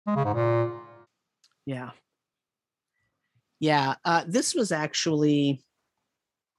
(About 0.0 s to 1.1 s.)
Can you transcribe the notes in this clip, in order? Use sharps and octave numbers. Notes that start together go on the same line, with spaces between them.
G#3
C#3
G#2
A#2